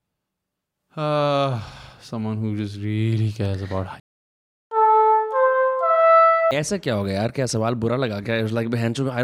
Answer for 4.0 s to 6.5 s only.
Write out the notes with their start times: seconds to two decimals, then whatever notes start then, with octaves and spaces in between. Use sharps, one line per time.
4.72 A4
5.33 C5
5.82 E5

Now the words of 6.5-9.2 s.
ऐसा क्या हो गया यार क्या सवाल बुरा लगा क्या इट्स लाइक बहन चो आई